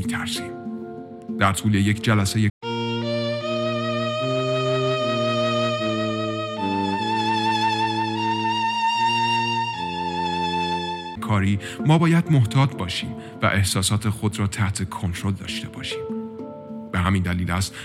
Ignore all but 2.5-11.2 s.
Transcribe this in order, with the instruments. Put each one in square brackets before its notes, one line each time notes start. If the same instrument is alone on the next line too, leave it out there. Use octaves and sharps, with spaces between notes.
[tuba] A#2 [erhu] A#4
[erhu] D5
[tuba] A#2 [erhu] D#5
[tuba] C3
A#2
A2
[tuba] G2 [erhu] A5
[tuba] A2
[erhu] A#5
[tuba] A#2
[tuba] F2 [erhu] A5